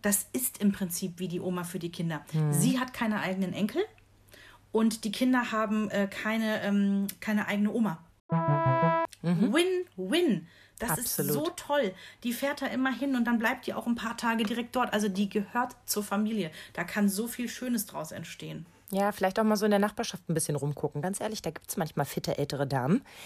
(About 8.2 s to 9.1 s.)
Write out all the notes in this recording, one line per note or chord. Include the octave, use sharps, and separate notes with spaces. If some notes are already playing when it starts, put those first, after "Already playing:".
E3 E4
D3
C3
E3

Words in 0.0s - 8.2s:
Das ist im Prinzip wie die Oma für die Kinder. Mhm. Sie hat keine eigenen Enkel und die Kinder haben äh, keine, ähm, keine eigene Oma.